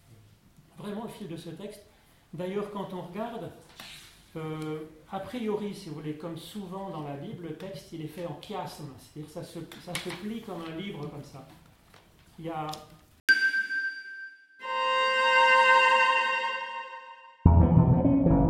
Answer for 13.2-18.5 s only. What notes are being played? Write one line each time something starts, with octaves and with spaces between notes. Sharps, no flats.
G6
C5 A#5
E2
E3 F3 A#3 B3
B2
F3 B3
C#4
F#1 E3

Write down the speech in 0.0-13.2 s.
vraiment le fil de ce texte. D'ailleurs, quand on regarde, euh, a priori, si vous voulez, comme souvent dans la Bible, le texte il est fait en chiasme, c'est-à-dire ça se, ça se plie comme un livre comme ça. Il y a